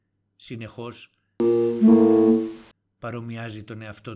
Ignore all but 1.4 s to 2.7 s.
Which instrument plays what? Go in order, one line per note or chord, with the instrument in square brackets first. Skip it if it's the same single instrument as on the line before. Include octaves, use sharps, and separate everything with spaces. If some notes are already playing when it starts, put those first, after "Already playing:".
Already playing: [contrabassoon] A#2
[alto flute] A3
[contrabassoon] A2 [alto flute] A#3